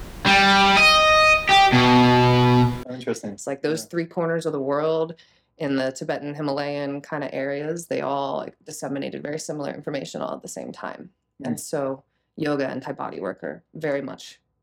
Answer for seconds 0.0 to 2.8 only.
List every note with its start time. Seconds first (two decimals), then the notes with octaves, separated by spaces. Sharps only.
0.26 G3
0.77 D#5
1.50 G4
1.73 B2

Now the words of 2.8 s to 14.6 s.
Oh, interesting. It's like those Yeah. three corners of the world in the Tibetan Himalayan kind of areas, they all like, disseminated very similar information all at the same time. Mm. And so yoga and Thai body work are very much